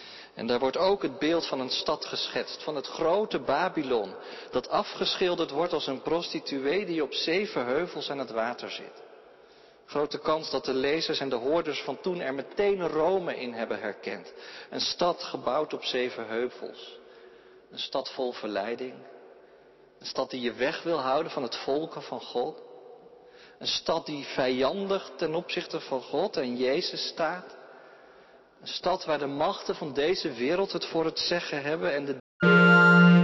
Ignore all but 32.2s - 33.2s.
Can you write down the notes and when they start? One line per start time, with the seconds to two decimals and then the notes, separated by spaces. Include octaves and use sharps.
32.43 F3 G#4 A#4 D5 F6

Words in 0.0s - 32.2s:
En daar wordt ook het beeld van een stad geschetst, van het grote Babylon, dat afgeschilderd wordt als een prostituee die op zeven heuvels aan het water zit. Grote kans dat de lezers en de hoorders van toen er meteen Rome in hebben herkend. Een stad gebouwd op zeven heuvels. Een stad vol verleiding. Een stad die je weg wil houden van het volken van God. Een stad die vijandig ten opzichte van God en Jezus staat. Een stad waar de machten van deze wereld het voor het zeggen hebben en de